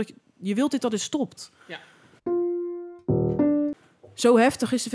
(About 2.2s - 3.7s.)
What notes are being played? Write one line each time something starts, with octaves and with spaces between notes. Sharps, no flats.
F4
D#1
D4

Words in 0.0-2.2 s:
dat je, je wilt dit dat het stopt. Ja.